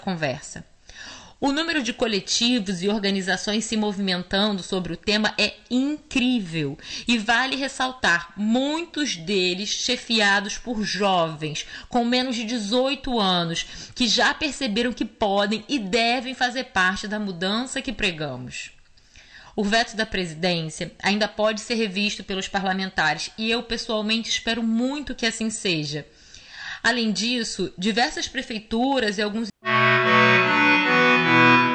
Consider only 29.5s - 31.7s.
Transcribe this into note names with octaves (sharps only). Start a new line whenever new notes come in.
B2 A3 F#4
B2 F#3 A3 F#4 B4
F#3 D4 B4
E3 B3 F#4 B4
B2 B3 E4 B4